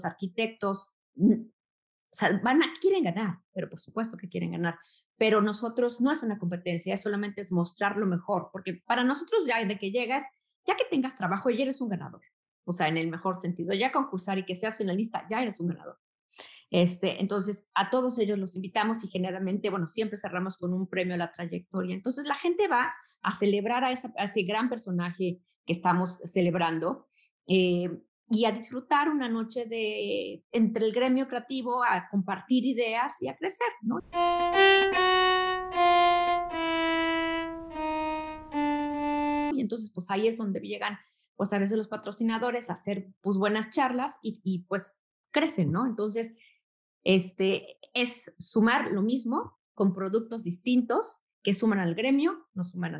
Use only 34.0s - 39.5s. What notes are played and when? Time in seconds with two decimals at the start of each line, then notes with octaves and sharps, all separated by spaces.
34.14 F4
34.54 G4
34.94 F#4
35.73 F4
36.53 E4
37.73 D#4
38.53 D4
38.93 D4